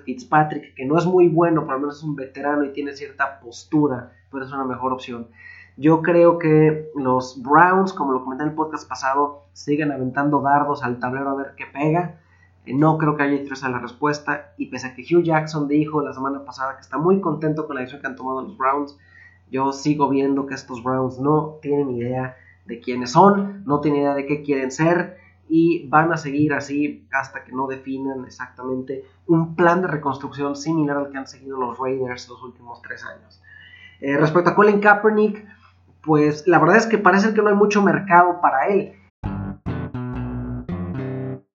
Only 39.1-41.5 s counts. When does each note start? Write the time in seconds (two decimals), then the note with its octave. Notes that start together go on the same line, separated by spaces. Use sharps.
39.24 G#1 G2
39.66 F2 B2 D3
39.94 B2
40.13 A#1 B2
40.69 F#2 F3
40.94 G2 C3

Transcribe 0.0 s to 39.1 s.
Fitzpatrick, que no es muy bueno, pero al menos es un veterano y tiene cierta postura, pero es una mejor opción. Yo creo que los Browns, como lo comenté en el podcast pasado, siguen aventando dardos al tablero a ver qué pega. Eh, no creo que haya tres a la respuesta. Y pese a que Hugh Jackson dijo la semana pasada que está muy contento con la decisión que han tomado los Browns, yo sigo viendo que estos Browns no tienen idea de quiénes son, no tienen idea de qué quieren ser y van a seguir así hasta que no definan exactamente un plan de reconstrucción similar al que han seguido los Raiders los últimos tres años. Eh, respecto a Colin Kaepernick, pues la verdad es que parece que no hay mucho mercado para él.